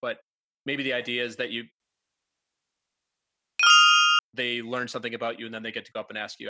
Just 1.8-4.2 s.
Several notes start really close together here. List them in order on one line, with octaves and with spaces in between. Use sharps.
D#7 F6 D#6 F7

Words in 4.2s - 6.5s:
they learn something about you, and then they get to go up and ask you